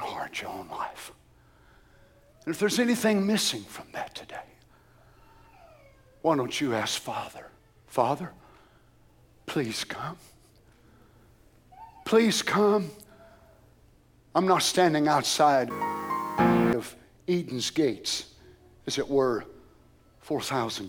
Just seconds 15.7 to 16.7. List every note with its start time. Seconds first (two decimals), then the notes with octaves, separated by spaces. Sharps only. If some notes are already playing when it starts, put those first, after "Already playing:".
Already playing: F2 D#3 G#3 C4 C#6
15.81 A#5
16.10 C6
16.38 C2 A#2 F3 A#3 G#5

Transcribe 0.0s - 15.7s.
heart, your own life. And if there's anything missing from that today, why don't you ask Father, Father, please come. Please come. I'm not standing outside